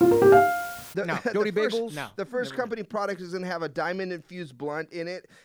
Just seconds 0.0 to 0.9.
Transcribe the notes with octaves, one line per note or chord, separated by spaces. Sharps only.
F4
A#4
G4
F5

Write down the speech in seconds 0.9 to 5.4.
The, No. the Doty first, Bagels? No. The first company product is going to have a diamond infused blunt in it.